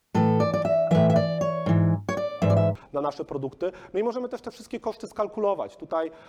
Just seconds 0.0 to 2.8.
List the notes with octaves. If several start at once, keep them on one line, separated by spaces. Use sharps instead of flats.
A2 E3 A4
D5
D5
E5
A2 E3 E5
E5
D5
C#5
G#2 E3
C#5
D5
G#2 E3 E5
D5
E5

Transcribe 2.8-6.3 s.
na nasze produkty. No i możemy też te wszystkie koszty skalkulować. Tutaj